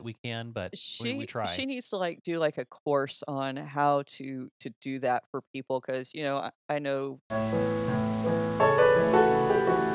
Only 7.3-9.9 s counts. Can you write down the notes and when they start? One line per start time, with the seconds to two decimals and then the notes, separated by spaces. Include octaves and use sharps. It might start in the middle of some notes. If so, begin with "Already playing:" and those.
Already playing: A2 C#5 E5
7.52 E3 B3
7.88 A2
8.24 E3 B3
8.60 C#3 A4 C#5
8.78 B4 D5
8.96 E3 A3
9.13 F#4 A4
9.32 C#3
9.49 G4
9.67 E3 A3 F#4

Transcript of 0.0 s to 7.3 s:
we can, but we we She she needs to like do like a course on how to to do that for people because you know I, I know